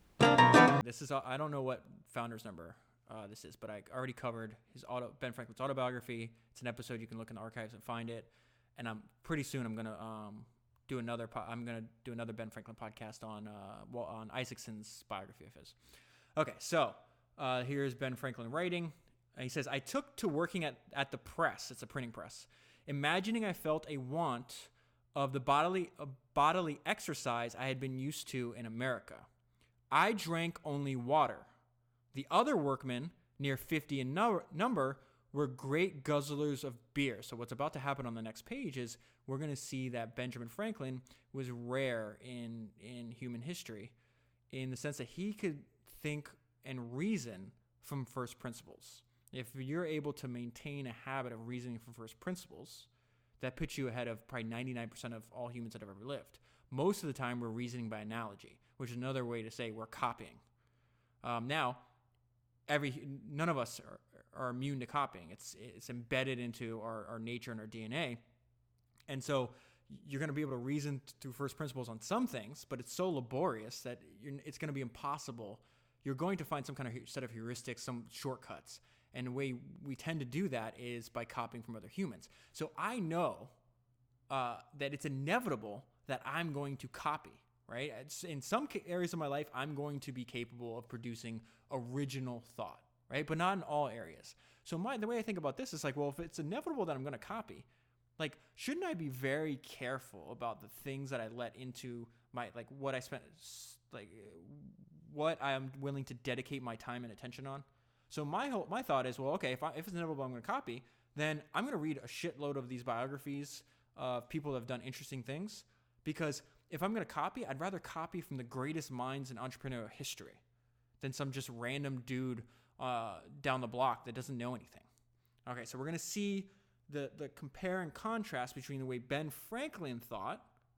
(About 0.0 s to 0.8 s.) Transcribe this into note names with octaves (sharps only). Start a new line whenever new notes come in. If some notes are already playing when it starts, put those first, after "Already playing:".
C2 A#3 D4
B1 B2 A#5
E3 B3 D4 D#4
C#3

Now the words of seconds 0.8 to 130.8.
This is I don't know what founder's number uh, this is, but I already covered his auto Ben Franklin's autobiography. It's an episode you can look in the archives and find it. And I'm pretty soon I'm gonna um, do another. Po- I'm gonna do another Ben Franklin podcast on uh, well, on Isaacson's biography of his. Okay, so uh, here's Ben Franklin writing. He says, "I took to working at at the press. It's a printing press, imagining I felt a want of the bodily uh, bodily exercise I had been used to in America." I drank only water. The other workmen, near 50 in number, were great guzzlers of beer. So, what's about to happen on the next page is we're going to see that Benjamin Franklin was rare in, in human history in the sense that he could think and reason from first principles. If you're able to maintain a habit of reasoning from first principles, that puts you ahead of probably 99% of all humans that have ever lived. Most of the time, we're reasoning by analogy, which is another way to say we're copying. Um, now, every none of us are, are, immune to copying. It's it's embedded into our, our nature and our DNA, and so you're going to be able to reason through first principles on some things, but it's so laborious that it's going to be impossible. You're going to find some kind of set of heuristics, some shortcuts, and the way we tend to do that is by copying from other humans. So I know uh, that it's inevitable that I'm going to copy, right? In some areas of my life, I'm going to be capable of producing original thought, right? But not in all areas. So my the way I think about this is like, well, if it's inevitable that I'm going to copy, like shouldn't I be very careful about the things that I let into my like what I spent like what I'm willing to dedicate my time and attention on? So my whole my thought is, well, okay, if I, if it's inevitable I'm going to copy, then I'm going to read a shitload of these biographies of people that have done interesting things because if I'm going to copy, I'd rather copy from the greatest minds in entrepreneurial history than some just random dude uh, down the block that doesn't know anything. Okay, so we're going to see the, the compare and contrast between the way Ben Franklin thought